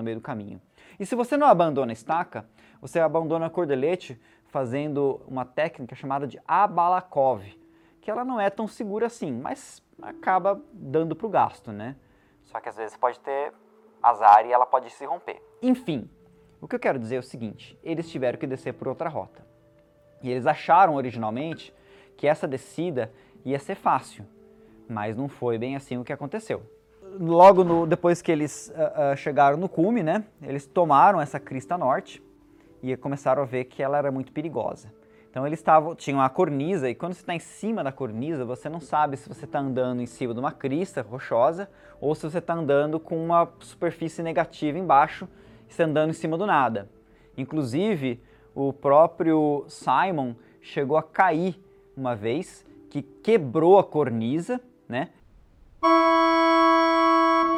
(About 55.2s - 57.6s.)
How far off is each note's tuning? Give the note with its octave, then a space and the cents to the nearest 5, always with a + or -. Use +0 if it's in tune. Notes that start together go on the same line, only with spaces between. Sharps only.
E4 +0 C#6 +0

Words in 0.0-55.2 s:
no meio do caminho? E se você não abandona a estaca, você abandona a cordelete fazendo uma técnica chamada de abalakov, que ela não é tão segura assim, mas acaba dando para o gasto, né? Só que às vezes pode ter azar e ela pode se romper. Enfim, o que eu quero dizer é o seguinte: eles tiveram que descer por outra rota. E eles acharam originalmente que essa descida ia ser fácil, mas não foi bem assim o que aconteceu. Logo no, depois que eles uh, uh, chegaram no cume, né, eles tomaram essa crista norte e começaram a ver que ela era muito perigosa. Então eles tavam, tinham a cornisa e quando você está em cima da cornisa, você não sabe se você está andando em cima de uma crista rochosa ou se você está andando com uma superfície negativa embaixo e está andando em cima do nada. Inclusive, o próprio Simon chegou a cair uma vez, que quebrou a cornisa, né?